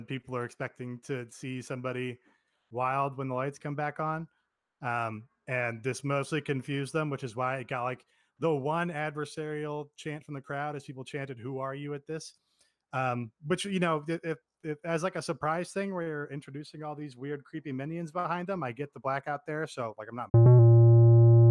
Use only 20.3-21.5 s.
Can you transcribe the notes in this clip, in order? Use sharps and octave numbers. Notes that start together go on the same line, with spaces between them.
A#2
B2
A#2